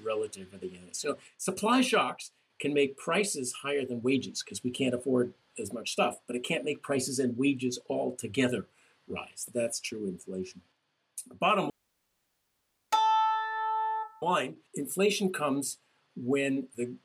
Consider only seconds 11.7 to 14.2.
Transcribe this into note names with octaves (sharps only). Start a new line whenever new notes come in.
A4